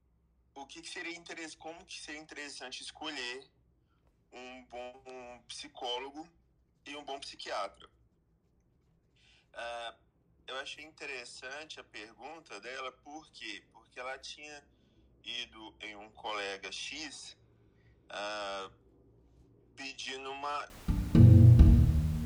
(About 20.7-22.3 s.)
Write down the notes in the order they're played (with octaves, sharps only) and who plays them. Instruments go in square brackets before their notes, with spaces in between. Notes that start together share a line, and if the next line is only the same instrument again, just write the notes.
[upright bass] D4
F#1 A#2
D#2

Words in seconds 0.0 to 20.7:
o que, que seria interessante, como que seria interessante escolher um bom psicólogo e um bom psiquiatra. Uh, eu achei interessante a pergunta dela, por quê? Porque ela tinha ido em um colega X uh, pedindo uma.